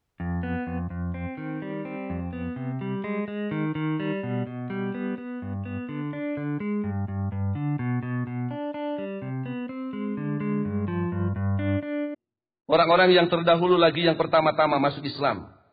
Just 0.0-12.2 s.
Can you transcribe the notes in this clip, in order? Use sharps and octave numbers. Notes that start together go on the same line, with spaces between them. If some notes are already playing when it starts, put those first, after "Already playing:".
F2
B3
F2
F2
C4
D#3
G3
C4
F2
B3
C3
G3
G#3
G#3
D#3
D#3
G3
B2
B2
G3
B3
B3
G2
B3
D3
D4
D3
G#3
G2
G2
G2
D3
B2
B2
B2
D4
D4
G3
C3
B3
C4
G#3
D3
G#3
G2
F3
G2
G2
D4
D4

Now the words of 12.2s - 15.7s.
Orang-orang yang terdahulu lagi yang pertama-tama masuk Islam